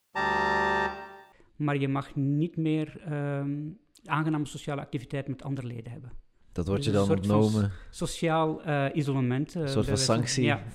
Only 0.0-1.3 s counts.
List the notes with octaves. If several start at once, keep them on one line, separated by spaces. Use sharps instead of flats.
D2 G3 G4 A5 A#5